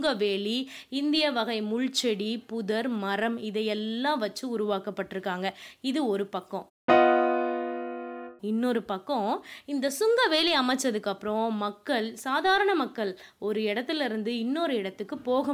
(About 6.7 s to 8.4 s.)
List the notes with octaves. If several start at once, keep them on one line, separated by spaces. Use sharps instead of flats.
B3 F4 D#5 F#5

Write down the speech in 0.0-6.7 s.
சுங்கவேலி இந்திய வகை முள்செடி புதர் மரம் இதையெல்லாம் வச்சு உருவாக்கப்பட்டிருக்காங்க. இது ஒரு பக்கம்.